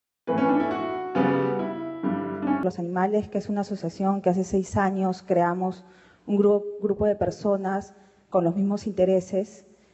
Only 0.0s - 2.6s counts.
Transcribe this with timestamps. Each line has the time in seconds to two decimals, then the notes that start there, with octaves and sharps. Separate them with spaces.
0.27 A2 E3 A3 B4
0.38 C#4
0.49 D4
0.60 E4
0.71 F#4
1.15 C#3 G3 B3
1.59 E4
2.03 G2 D3 G3
2.42 D4
2.47 C#4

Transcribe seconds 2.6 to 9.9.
los Animales, que es una asociación que hace seis años creamos un grupo, de personas con los mismos intereses.